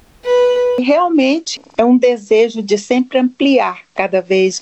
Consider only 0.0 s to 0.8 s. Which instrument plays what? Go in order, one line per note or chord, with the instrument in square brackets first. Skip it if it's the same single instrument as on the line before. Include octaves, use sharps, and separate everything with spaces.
[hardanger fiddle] B4